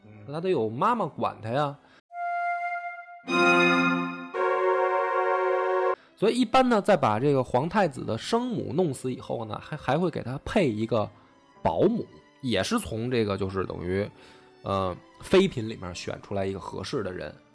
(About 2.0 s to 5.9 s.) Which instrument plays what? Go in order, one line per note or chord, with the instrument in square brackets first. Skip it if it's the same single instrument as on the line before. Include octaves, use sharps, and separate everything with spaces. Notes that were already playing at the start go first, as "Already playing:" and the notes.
[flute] F5
[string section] F3 C4 D#6 [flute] F4
[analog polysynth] F#4 A#4 C5 C#5